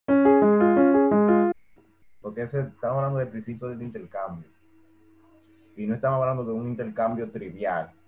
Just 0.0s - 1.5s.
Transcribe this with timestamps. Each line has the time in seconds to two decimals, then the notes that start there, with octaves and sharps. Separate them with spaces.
0.08 C#4
0.25 G#4
0.42 G#3
0.60 F4
0.76 C#4
0.94 G#4
1.11 G#3
1.28 F4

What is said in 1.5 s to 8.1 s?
Porque ese, estamos hablando del principio del intercambio y no estamos hablando de un intercambio trivial